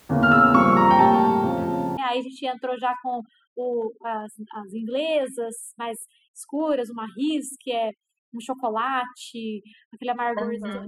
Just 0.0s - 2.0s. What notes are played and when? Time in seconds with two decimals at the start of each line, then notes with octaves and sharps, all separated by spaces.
0.09 E2 C#3 E3 A#3
0.23 F6
0.31 E6
0.54 G2 F3 A#3 C#6
0.77 A#5
0.91 G5
0.99 A2 G3 A#3 A5
1.43 F2 C#3 F3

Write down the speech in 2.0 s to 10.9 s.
Aí a gente entrou já com o, as, as inglesas mais escuras, uma ris, que é um chocolate, aquele amargor uhum.